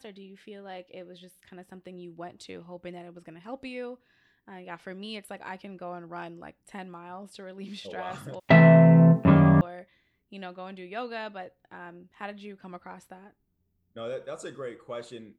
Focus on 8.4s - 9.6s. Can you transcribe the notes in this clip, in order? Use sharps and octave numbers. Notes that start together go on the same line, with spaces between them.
C3 E3 A3 E5
F#2 D#3 G3 A#3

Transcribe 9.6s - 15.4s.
or you know, go and do yoga, but um how did you come across that? No, that, that's a great question.